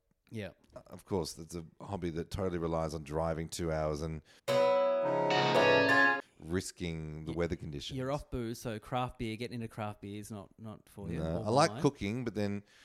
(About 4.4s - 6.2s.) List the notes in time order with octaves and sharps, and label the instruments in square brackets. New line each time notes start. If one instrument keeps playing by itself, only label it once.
[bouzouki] F#3 B3 E4
[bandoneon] C#3 F3 D#4
[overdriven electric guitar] C#2 F#4
[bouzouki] A2 D4 [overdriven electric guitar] C#4 [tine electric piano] B4 E5
[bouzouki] F4 G#4 [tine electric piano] G#6 A6